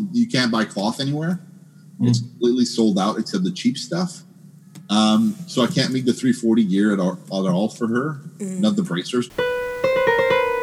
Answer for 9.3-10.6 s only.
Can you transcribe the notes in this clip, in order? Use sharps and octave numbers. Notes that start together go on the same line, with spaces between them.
B4
C5
B4
A#4
C5
B4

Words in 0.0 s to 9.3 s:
You can't buy cloth anywhere. It's completely sold out except the cheap stuff. Um, so I can't make the 340 gear at all, at all for her. Not the bracers,